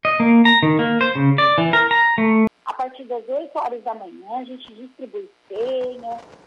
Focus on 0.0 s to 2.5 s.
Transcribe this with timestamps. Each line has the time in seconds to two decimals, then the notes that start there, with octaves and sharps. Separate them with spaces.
0.05 D#5
0.20 A#3
0.45 A#5
0.63 D#3
0.79 A#3
1.01 C5
1.15 C#3
1.38 D5
1.58 E3
1.73 A#4
1.91 A#5
2.18 A3